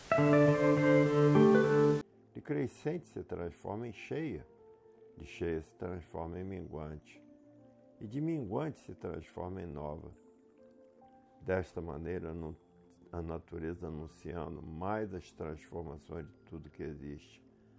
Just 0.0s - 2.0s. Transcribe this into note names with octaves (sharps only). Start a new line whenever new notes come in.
E5
D3
D5
D3
C5
D3 C5
D3 A4
A3 G4
B4
D3 A4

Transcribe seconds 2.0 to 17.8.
de crescente se transforma em cheia, de cheia se transforma em minguante, e de minguante se transforma em nova. Desta maneira, não a natureza anunciando mais as transformações de tudo que existe,